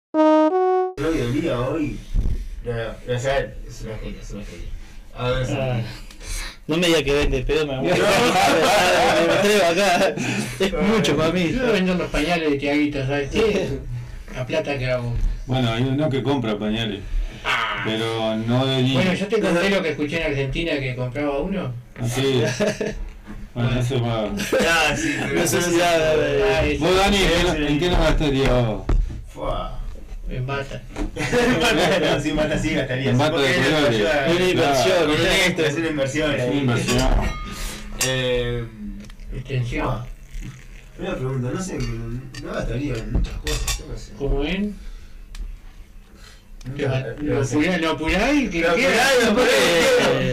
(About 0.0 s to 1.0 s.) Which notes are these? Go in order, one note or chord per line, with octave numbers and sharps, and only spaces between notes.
D#4
F#4